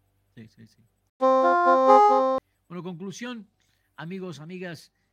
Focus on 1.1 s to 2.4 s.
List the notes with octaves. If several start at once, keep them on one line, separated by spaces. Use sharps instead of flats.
C4
F4
C4
G#4
C4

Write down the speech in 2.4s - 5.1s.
Bueno, conclusión, amigos, amigas,